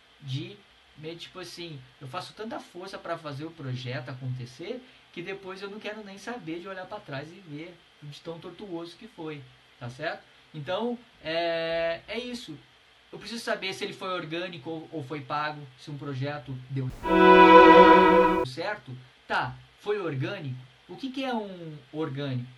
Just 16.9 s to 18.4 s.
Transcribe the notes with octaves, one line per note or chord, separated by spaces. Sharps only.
F#3 E4 B4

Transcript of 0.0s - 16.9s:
de tipo assim, eu faço tanta força para fazer o projeto acontecer que depois eu não quero nem saber de olhar para trás e ver de tão tortuoso que foi, tá certo? Então é, é isso. Eu preciso saber se ele foi orgânico ou, ou foi pago, se um projeto deu